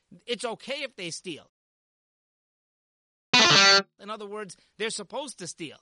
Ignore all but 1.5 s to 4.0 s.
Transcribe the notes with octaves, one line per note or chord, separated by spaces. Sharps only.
B3
A3
F4
D3
G3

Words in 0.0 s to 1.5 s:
it's okay if they steal.